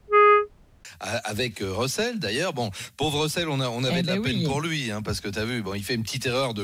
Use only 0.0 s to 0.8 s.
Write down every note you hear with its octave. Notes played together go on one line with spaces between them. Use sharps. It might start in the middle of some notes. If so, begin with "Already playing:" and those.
G#4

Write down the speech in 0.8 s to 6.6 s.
avec euh, Russell. D'ailleurs, bon, pauvre Russell, on, a, on avait eh de la ben peine oui. pour lui, hein, parce que tu as vu, bon, il fait une petite erreur de